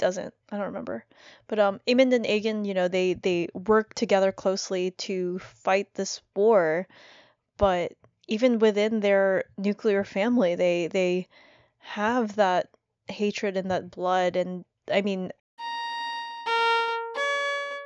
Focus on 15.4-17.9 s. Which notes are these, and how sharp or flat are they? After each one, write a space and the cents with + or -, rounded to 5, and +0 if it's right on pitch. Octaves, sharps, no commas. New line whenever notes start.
A#5 +0
A#4 -20
C#5 +40